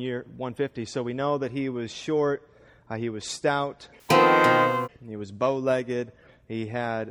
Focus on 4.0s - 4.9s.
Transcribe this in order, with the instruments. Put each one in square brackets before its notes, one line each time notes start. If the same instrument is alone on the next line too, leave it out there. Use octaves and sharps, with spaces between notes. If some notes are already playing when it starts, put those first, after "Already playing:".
[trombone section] D#3 [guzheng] F3 B3 C4 [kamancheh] C5
[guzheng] B2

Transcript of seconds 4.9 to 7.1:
he was bow-legged, he had